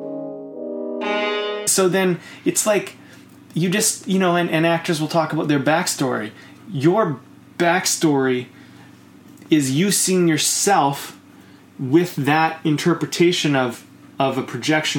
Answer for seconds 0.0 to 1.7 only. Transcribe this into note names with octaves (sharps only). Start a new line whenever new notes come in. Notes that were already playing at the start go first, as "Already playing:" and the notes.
Already playing: D#3 G#3 C#4
B3 D#4 G4 B4 D5
G#3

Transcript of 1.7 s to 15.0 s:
so then it's like, you just, you know, and, and actors will talk about their backstory. Your backstory is you seeing yourself with that interpretation of of a projection